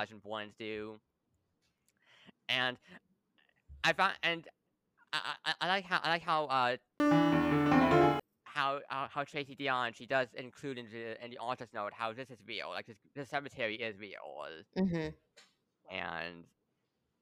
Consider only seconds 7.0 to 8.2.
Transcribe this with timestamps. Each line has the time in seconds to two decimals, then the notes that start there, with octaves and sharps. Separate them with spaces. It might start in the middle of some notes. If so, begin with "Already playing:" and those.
Already playing: D4
7.11 E3
7.32 E2
7.51 D3
7.66 D4
7.71 E2 C4
7.81 E4
7.91 D3 F4
8.01 G#4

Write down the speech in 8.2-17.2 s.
how how, how Tracy Deonn she does include in the in the author's note how this is real, like this this cemetery is real Mhm. and